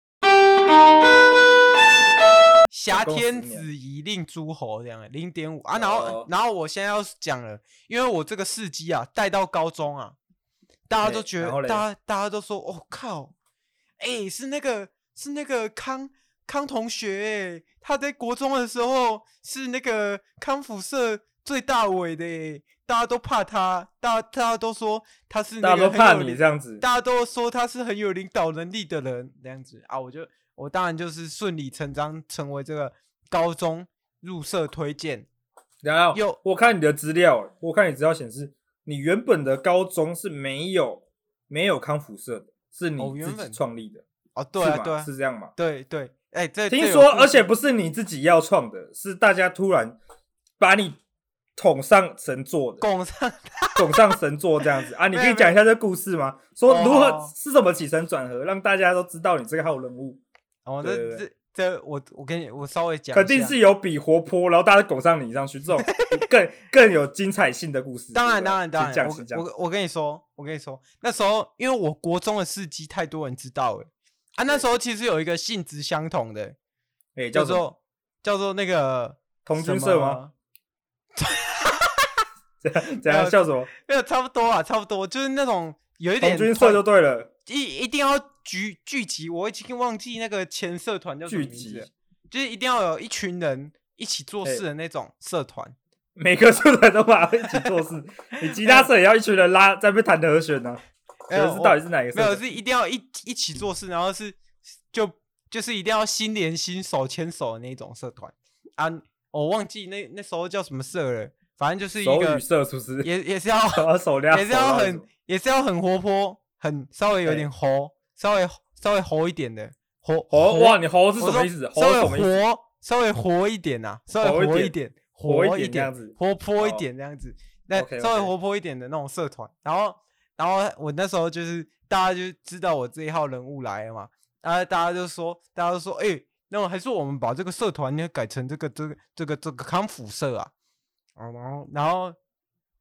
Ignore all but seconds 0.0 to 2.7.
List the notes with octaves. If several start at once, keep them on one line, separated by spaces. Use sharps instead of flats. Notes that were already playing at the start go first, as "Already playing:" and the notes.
G4
D#4
B4
B4
A5
E5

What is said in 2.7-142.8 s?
挟天子以令诸侯这样，零点五啊。然后，然后我现在要讲了，因为我这个事迹啊，带到高中啊，大家都觉得，大家大家都说，哦靠，哎、欸，是那个是那个康康同学，哎，他在国中的时候是那个康复社最大尾的。大家都怕他，大家大家都说他是那个，大家都怕你这样子，大家都说他是很有领导能力的人，这样子啊，我就我当然就是顺理成章成为这个高中入社推荐。然后又我看你的资料，我看你资料显示，你原本的高中是没有没有康复社的，是你自己创立的哦，对啊，对啊，是这样吗？对对，哎，这听说，而且不是你自己要创的，是大家突然把你。捅上神座的，拱上拱上神座这样子啊！你可以讲一下这故事吗？说如何是怎么起承转合，让大家都知道你这个号人物。哦，这这这，我我跟你我稍微讲，肯定是有比活泼，然后大家拱上你上去，这种更更有精彩性的故事。当然当然当然，我我我跟你说，我跟你说，那时候因为我国中的事迹太多人知道了啊，那时候其实有一个性质相同的，哎，叫做叫做那个同军社吗？这样笑什么？没有，差不多啊，差不多，就是那种有一点军社就对了，一一定要聚聚集。我已经忘记那个前社团叫什么名字，就是一定要有一群人一起做事的那种社团。每个社团都把一起做事，你吉他社也要一群人拉在那边弹和弦呢？可是到底是哪一个社？没有，是一定要一一起做事，然后是就就是一定要心连心、手牵手的那种社团啊。我忘记那那时候叫什么社了。反正就是一个手语社，是不是？也 也是要手量，也是要很，也是要很活泼，很稍微有点活，稍微稍微活一点的活活哇！你活是什么意思？稍微活，稍微活一点呐，稍微活一点，活一点，活泼一点这样子。那稍微活泼一点的那种社团，然后然后我那时候就是大家就知道我这一号人物来了嘛，然后，大家就说，大家就说，哎，那么还是我们把这个社团呢改成这个这个这个这个康复社啊。然后，然后，